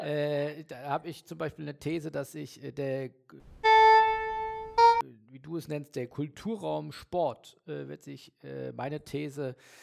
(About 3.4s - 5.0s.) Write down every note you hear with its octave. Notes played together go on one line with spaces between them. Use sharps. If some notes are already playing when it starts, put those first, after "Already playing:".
A4
A#4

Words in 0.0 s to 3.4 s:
äh, da habe ich zum Beispiel eine These, dass sich äh, der,